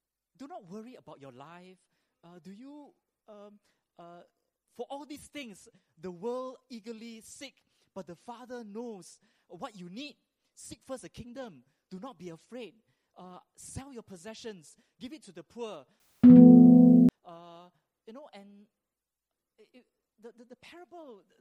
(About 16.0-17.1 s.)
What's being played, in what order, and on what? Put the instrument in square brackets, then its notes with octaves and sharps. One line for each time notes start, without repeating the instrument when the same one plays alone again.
[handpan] B3
F3
A3